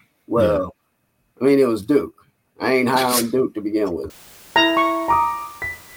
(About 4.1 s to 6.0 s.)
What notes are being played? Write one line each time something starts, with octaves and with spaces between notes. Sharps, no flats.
E4 A#5
C#6
A#5 D6 D#6
B6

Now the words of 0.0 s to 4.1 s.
Well, yeah. I mean, it was Duke. I ain't high on Duke to begin with.